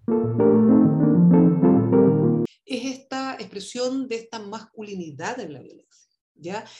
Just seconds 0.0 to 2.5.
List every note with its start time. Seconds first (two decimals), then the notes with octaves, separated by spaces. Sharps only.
0.08 A#3 F4 A4
0.23 A#2
0.38 A3 D4 G4 A#4
0.54 A3
0.69 C4 D#4 A4
0.85 D#3
1.00 A#3 D4
1.15 F3
1.31 C4 D#4 A4
1.46 D#3
1.62 G3 C4 F4 A4
1.76 A#2
1.92 G3 C4 G4 A#4
2.07 D#3
2.23 A#3 F4